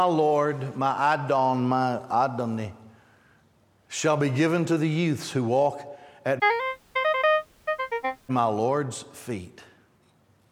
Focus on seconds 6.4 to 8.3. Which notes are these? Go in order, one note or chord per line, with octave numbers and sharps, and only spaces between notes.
G#4
A#4
C5
C5
D#5
C5
D#5
D#5
C5
A#4
C4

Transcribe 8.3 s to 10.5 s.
my Lord's feet.